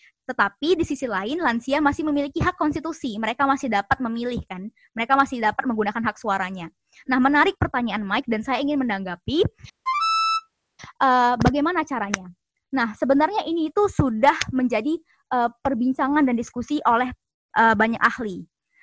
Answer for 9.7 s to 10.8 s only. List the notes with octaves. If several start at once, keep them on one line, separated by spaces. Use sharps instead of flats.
C6
D6
E6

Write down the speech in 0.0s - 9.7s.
Tetapi di sisi lain lansia masih memiliki hak konstitusi. Mereka masih dapat memilih kan. Mereka masih dapat menggunakan hak suaranya. Nah, menarik pertanyaan Mike dan saya ingin menanggapi